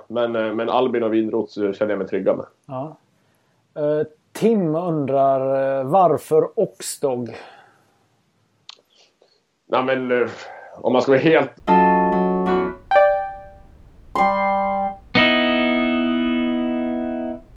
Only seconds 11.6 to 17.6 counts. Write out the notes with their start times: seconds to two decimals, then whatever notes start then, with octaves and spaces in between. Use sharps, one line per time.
11.67 F#3 C#4 F4 A4 D#5 A5
12.12 F#3
12.46 E2 F#4 B5
12.91 D5 G5
14.15 G3 C6
15.15 B3 D#4 E4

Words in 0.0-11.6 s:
Men, eh, men Albin och Winroth känner jag mig trygga med. Ja. Tim undrar eh, varför Oxdog? Nej men eh, om man ska vara helt,